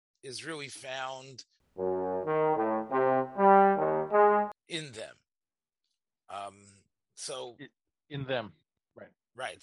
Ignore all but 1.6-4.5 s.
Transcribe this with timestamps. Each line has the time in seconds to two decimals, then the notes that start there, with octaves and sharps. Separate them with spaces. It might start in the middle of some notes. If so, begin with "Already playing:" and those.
1.78 F#2
2.25 D#3
2.56 A2
2.90 C3
3.37 G3
3.76 D#2
4.11 G#3